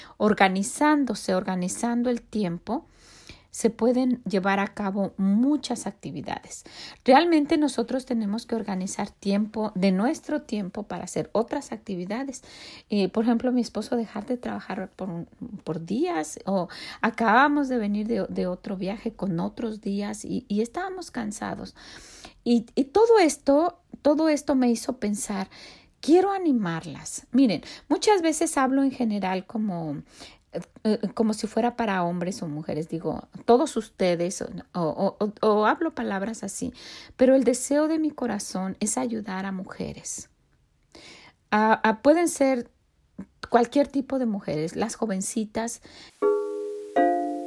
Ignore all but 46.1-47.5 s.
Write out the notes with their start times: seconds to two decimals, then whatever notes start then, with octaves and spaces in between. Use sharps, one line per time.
46.22 D#4 G#4 B4
46.96 D4 F4 A4 C5 F5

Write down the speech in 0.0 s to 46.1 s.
organizándose, organizando el tiempo, se pueden llevar a cabo muchas actividades. Realmente nosotros tenemos que organizar tiempo de nuestro tiempo para hacer otras actividades. Eh, por ejemplo, mi esposo dejar de trabajar por, días o acabamos de venir de, otro viaje con otros días y, estábamos cansados. Y, y todo esto, todo esto me hizo pensar quiero animarlas. Miren, muchas veces hablo en general como como si fuera para hombres o mujeres, digo, todos ustedes, o, hablo palabras así, pero el deseo de mi corazón es ayudar a mujeres. pueden ser cualquier tipo de mujeres, las jovencitas,